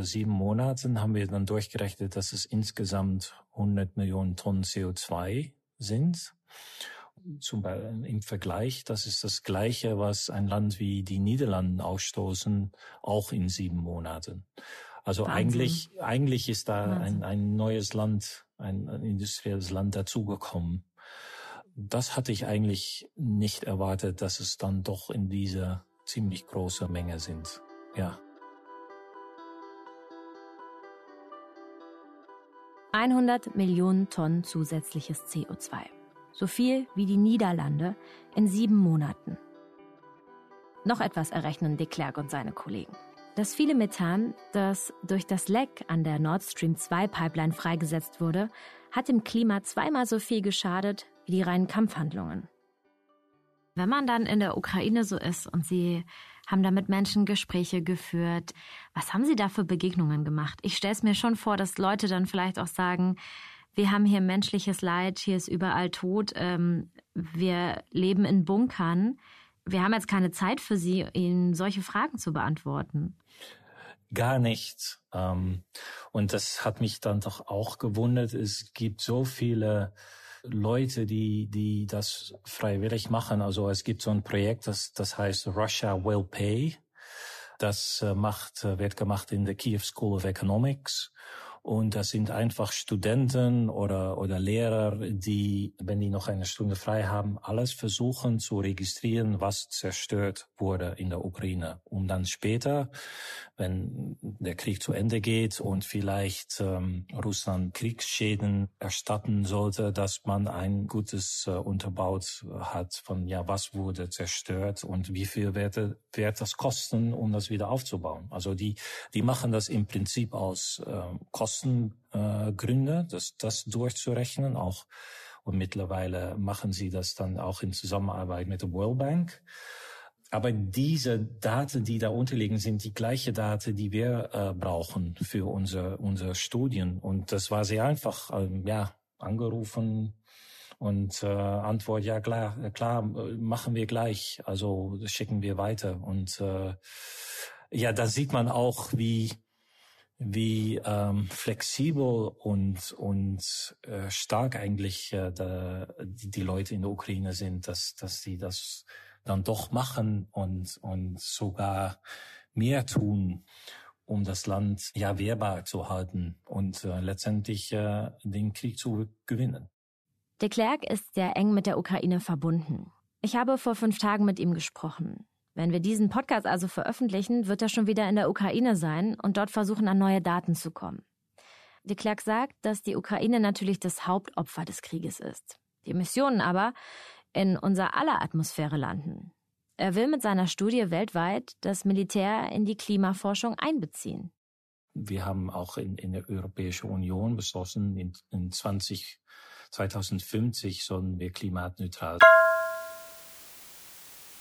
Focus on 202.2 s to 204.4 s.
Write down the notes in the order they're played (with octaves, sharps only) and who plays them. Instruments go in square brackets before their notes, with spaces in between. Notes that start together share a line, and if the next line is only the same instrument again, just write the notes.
[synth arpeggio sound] E5 C6 F6 G#6